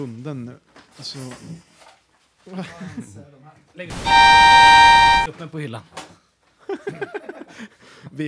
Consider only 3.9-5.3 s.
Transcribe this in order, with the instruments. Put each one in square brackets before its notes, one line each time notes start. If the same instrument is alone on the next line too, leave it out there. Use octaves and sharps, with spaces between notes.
[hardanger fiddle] G5 A#5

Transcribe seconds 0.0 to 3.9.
hunden nu. Så, Lägg